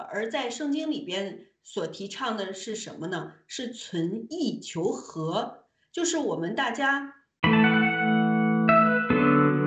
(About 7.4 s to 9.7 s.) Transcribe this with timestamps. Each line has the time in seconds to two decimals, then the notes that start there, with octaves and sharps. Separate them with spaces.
7.44 E3 A3 B5
7.53 A5
7.64 F#5
7.74 F#5
7.85 F#5
8.69 E5
8.82 B4
9.10 D3 F#3 B3 A4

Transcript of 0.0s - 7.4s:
而在圣经里边所提倡的是什么呢？是存异求和，就是我们大家